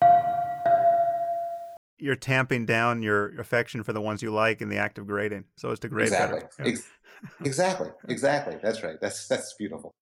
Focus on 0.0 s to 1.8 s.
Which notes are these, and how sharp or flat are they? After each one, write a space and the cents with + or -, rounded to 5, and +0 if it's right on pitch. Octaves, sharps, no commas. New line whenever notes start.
F5 -5
F5 -35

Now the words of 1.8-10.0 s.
You're tamping down your affection for the ones you like in the act of grading, so as to grade exactly. better. Ex- exactly, exactly. That's right. That's that's beautiful.